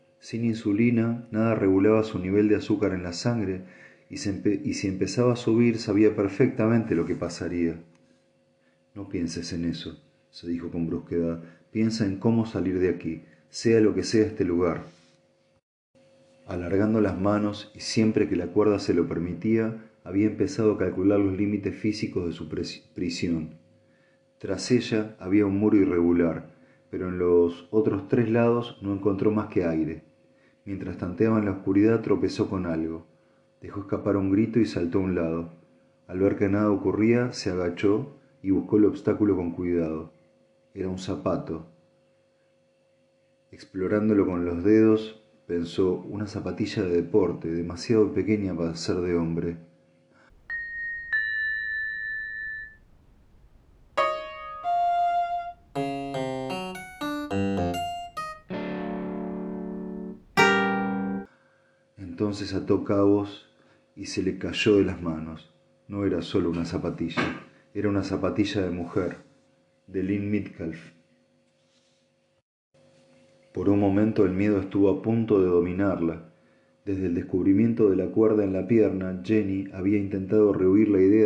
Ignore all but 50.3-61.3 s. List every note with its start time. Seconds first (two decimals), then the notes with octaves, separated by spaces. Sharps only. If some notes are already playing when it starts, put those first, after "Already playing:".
50.50 A#6
51.13 A6
53.97 C#5 D#5
54.64 F5
55.76 C#3
56.14 C3
56.50 F#3
56.75 F#5
57.01 D4
57.31 G2
57.57 F2
57.74 F5
58.17 D#5
58.50 F#3 A3 D4
60.37 G3 C#4 G4 A#4 B4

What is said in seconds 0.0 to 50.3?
Sin insulina, nada regulaba su nivel de azúcar en la sangre y, si empezaba a subir sabía perfectamente lo que pasaría. No pienses en eso, se dijo con brusquedad, piensa en cómo salir de aquí, sea lo que sea este lugar. Alargando las manos y siempre que la cuerda se lo permitía, había empezado a calcular los límites físicos de su prisión. Tras ella había un muro irregular, pero en los otros tres lados no encontró más que aire. Mientras tanteaba en la oscuridad tropezó con algo. Dejó escapar un grito y saltó a un lado. Al ver que nada ocurría, se agachó y buscó el obstáculo con cuidado. Era un zapato. Explorándolo con los dedos, pensó una zapatilla de deporte, demasiado pequeña para ser de hombre.